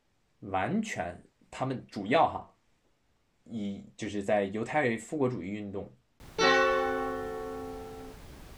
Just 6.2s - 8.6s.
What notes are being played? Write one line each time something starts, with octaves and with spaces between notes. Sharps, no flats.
C4 F#4 A4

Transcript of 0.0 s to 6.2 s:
完全他们主要哈，以就是在犹太复国主义运动